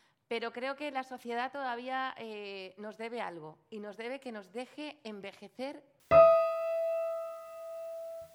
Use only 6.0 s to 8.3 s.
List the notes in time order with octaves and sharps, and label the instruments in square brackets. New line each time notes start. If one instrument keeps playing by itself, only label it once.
[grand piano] E5 D#6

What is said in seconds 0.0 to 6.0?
Pero creo que la sociedad todavía eh, nos debe algo y nos debe que nos deje envejecer